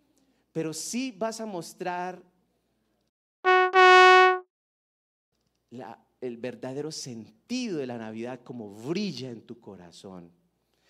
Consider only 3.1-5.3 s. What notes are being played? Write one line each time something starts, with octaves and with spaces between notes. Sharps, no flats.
F#4
F#4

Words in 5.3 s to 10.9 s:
el verdadero sentido de la Navidad como brilla en tu corazón.